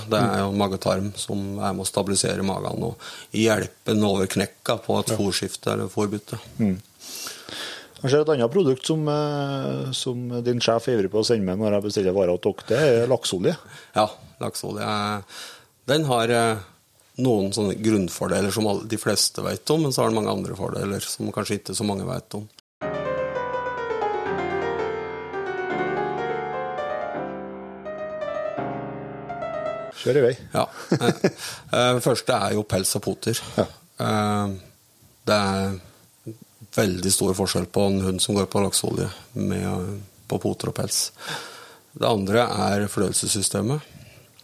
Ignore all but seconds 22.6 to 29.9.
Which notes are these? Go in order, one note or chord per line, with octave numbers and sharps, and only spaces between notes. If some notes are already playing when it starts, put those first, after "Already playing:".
D#2 C#3 F#3 D#5
D5
C5
C5
B4
B4
B4
A#4
A4
G#4
F#4
F2 D3 F#3 G4
F4
G4
A#4
A4
G4
F#4
F#4
D2 D3 F3 A3 D4 F4
F#4
G4
G#4
A#4
A4
C5
D5
D#5
F5
D2 D3 G3 C4 E4
D#5
D#5
D#5
D5
E5
D#5
E5
C2 C3 D#3 G#3 C#4 F5
F5
E5
D#5
E5